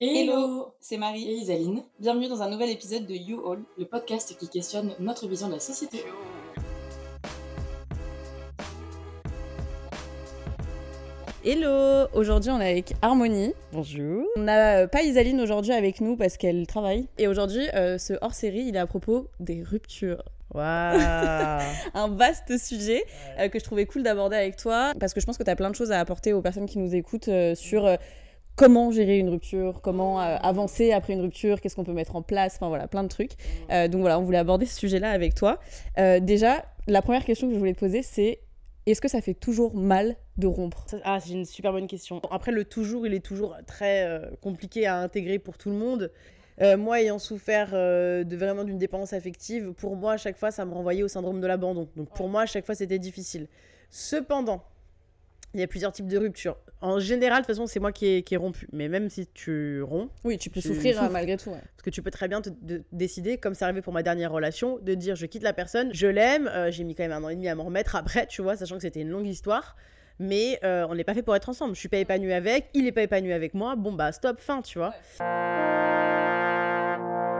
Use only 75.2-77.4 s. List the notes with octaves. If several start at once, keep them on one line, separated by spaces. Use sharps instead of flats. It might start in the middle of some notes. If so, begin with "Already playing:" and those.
Already playing: A#2 F3
D#4
A#2 F3